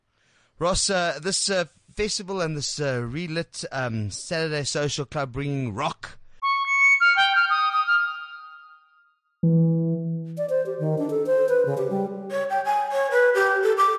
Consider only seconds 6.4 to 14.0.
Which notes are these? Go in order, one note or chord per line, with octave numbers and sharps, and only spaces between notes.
C#6
C#7
F6
G5
F6
D#6
D#6
F6
E3
D5
C5
G4
D#3
D4
A4
C5
B4
C#3
G4
G3
C#5
G5
G#5
C#5
B4
G4
A4
D6